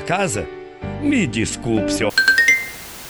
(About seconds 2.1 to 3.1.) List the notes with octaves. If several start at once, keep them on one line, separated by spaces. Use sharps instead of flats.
G6
G6
A#6
C7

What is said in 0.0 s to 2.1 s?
casa? Me desculpe, seu